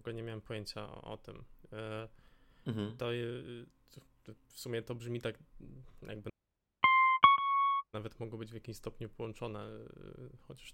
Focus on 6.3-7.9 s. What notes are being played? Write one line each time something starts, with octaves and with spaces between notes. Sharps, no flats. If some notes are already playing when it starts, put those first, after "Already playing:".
C6
C#6
C#6